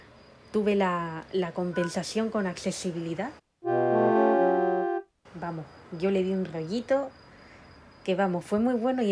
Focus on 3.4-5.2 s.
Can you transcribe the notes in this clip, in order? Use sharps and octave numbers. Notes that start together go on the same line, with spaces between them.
B2 F4 G4
A3
C#4
F#3